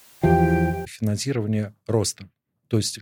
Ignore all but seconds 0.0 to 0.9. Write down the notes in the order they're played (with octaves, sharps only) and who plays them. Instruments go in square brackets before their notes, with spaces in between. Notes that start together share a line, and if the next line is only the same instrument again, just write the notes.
[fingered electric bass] E2 E3 F3 [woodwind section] G4 G5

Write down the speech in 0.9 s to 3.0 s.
финансирование роста. То есть